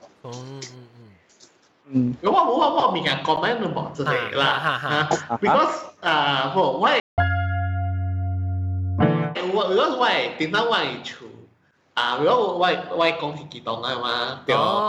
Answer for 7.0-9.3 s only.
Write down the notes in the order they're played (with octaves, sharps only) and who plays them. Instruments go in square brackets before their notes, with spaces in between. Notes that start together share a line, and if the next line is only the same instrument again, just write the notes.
[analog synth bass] F#2 [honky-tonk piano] F5 F6 G#6
[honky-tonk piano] A#2 D3 E3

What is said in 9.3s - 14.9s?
我如果我点解我系厝啊，如果我我讲系激动啊嘛，对，